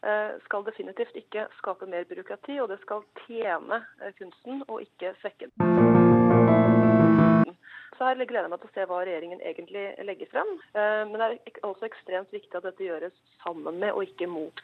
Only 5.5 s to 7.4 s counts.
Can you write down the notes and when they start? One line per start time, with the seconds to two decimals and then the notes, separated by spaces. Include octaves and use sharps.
5.59 F3 A3
5.77 A#2
5.95 F3 A#3
6.12 F3
6.30 A#2 A3
6.48 E4
6.65 A#2
6.83 E4
7.00 E3
7.18 E3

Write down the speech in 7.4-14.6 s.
den. Så her gleder jeg meg til å se hva regjeringen egentlig legger frem. Eh, men det er også ekstremt viktig at dette gjøres sammen med og ikke mot